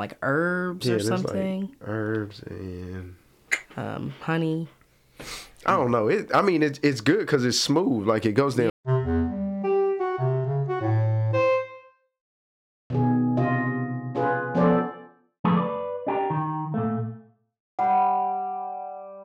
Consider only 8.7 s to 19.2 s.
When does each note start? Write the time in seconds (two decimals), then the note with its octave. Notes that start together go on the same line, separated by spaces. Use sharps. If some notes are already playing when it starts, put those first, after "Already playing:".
8.87 C3
9.03 E2
9.28 G3
9.64 G4
10.00 F#4
10.18 C3
10.46 C#3
10.68 F#4
10.81 A2
11.33 C5
12.90 B2 D#3 G#4
13.37 C3 F4 D#5
14.15 C#4 F4 G#4 B4
14.55 F3 B3 C#4 A4 C5 D5
15.44 D3 F3 A3 G#4 A4 B4
15.56 B4 D5
16.07 D4 G4 A#4
16.30 D#3
16.74 A#2 A3
17.79 G3 F#5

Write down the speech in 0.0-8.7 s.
like herbs yeah, or there's, like, something. herbs and um, honey. I don't know. It. I mean, it's it's good because it's smooth. Like it goes down